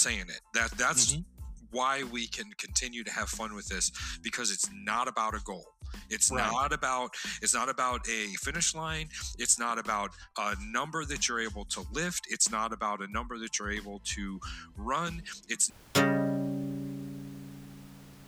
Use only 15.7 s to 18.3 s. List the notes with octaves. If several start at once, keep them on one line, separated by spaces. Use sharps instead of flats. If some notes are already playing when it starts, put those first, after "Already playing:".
C#3 G3 D#5 A5